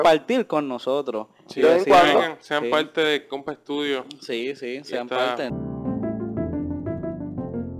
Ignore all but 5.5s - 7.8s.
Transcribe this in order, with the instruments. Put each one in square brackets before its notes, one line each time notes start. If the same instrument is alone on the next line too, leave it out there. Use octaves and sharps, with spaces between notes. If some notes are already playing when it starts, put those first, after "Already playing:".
Already playing: [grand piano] D2 C3 E3 G3
A1 A2 G3 C4
E4
F4
F1 E2 D3 F3 E4
D4
D4
G1 G2 F3 E4
E4
D4
F1 F2 C3 F3 C4
A#3